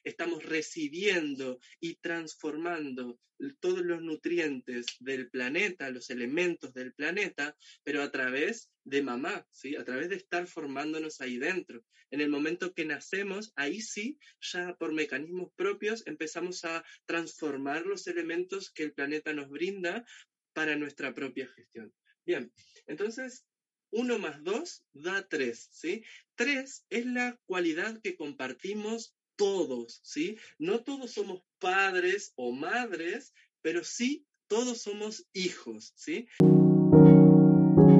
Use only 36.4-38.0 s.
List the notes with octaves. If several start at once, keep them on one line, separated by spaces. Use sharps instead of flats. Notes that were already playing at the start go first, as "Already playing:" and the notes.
Already playing: D#3 F#3 C#4 F#4 A#4
D#3 F#3 C#4 A#4
D#3 F#3 C#4 G#4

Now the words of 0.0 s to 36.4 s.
Estamos recibiendo y transformando todos los nutrientes del planeta, los elementos del planeta, pero a través de mamá, ¿sí? A través de estar formándonos ahí dentro. En el momento que nacemos, ahí sí, ya por mecanismos propios empezamos a transformar los elementos que el planeta nos brinda para nuestra propia gestión. Bien, entonces 1 más 2 da 3, ¿sí? 3 es la cualidad que compartimos todos, ¿sí? No todos somos padres o madres, pero sí todos somos hijos, ¿sí?